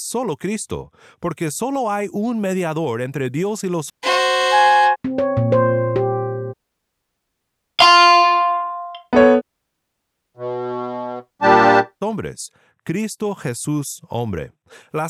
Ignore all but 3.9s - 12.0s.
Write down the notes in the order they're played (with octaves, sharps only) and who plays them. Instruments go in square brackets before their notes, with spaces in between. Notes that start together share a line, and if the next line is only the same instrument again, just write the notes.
[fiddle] F#4 C5
[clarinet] G#5
[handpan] C4
C#5
A#2
C5
G4
[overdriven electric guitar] F5 C6
[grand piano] B3 A4 C#5
[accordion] B2
A#2 G3 D4 G4 A5